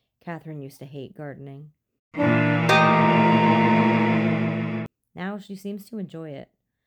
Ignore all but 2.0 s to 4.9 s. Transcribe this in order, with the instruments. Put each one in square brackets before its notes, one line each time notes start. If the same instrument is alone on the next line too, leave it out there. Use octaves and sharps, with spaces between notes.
[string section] A#2 E3 [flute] D4
[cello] A3 [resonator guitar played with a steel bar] G4 D#5 [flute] A#5